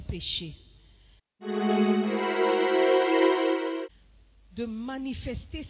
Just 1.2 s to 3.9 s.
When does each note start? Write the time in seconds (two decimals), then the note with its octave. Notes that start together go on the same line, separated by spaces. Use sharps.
1.39 G#3 A3 F#4 G#4 F#5
1.99 E4 F#4 A#4 C5 B5 C6